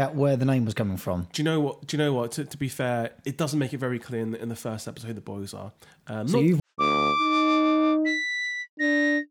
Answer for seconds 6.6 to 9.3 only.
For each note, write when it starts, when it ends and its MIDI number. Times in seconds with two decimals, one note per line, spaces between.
6.79 7.10 38
6.79 7.94 86
7.19 8.16 63
8.05 8.62 95
8.79 9.18 62
8.79 9.18 94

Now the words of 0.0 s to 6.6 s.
out where the name was coming from. Do you know what? Do you know what? To, to be fair, it doesn't make it very clear in the, in the first episode who the boys are. Um, So not- you've